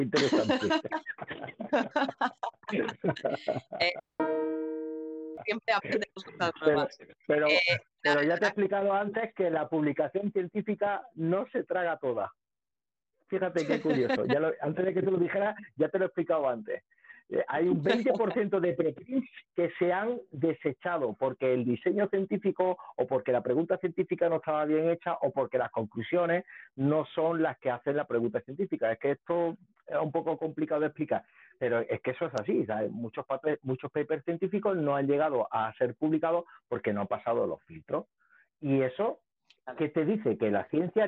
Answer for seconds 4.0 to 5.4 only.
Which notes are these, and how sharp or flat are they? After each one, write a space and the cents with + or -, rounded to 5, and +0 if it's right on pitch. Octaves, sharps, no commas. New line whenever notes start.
D#4 +35 A#4 +0